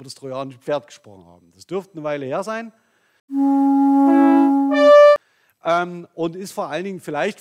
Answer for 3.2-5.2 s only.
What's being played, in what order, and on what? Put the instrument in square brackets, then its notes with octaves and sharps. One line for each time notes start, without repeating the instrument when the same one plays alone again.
[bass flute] C#4
[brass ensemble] E4
D5